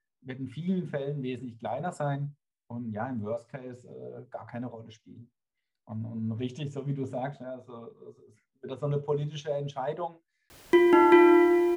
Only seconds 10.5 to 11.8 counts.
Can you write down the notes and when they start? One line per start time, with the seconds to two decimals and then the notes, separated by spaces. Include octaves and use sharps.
10.73 F4
10.93 D#4
11.12 F4